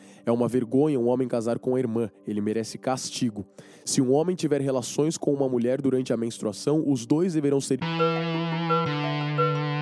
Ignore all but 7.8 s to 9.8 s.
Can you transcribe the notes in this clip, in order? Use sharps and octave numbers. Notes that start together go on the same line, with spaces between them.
E3 E4
B4
F5
E4
E4
B4
D3 C6
E5
A5
B4
C6